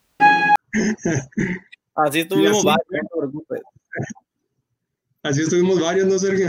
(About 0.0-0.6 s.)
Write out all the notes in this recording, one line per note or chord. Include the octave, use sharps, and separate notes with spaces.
G#5